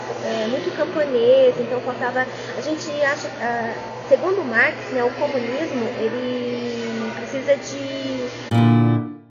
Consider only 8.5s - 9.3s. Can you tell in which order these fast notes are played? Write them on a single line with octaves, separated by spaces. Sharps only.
A#2 E4 D3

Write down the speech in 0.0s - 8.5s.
é, muito camponês, então faltava. A gente acha, ah, segundo Marx, né, o comunismo ele precisa de